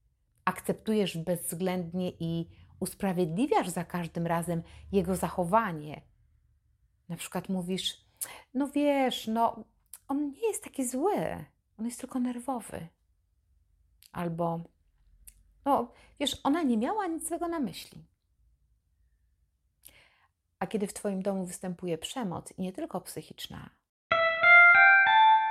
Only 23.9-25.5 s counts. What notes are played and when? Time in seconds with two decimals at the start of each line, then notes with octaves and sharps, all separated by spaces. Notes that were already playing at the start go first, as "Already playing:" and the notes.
24.12 E5
24.43 F5
24.75 G5
25.07 A5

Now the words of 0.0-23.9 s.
akceptujesz bezwzględnie i usprawiedliwiasz za każdym razem jego zachowanie. Na przykład mówisz, no wiesz, no on nie jest taki zły, on jest tylko nerwowy. Albo, no wiesz, ona nie miała nic złego na myśli. A kiedy w Twoim domu występuje przemoc, i nie tylko psychiczna,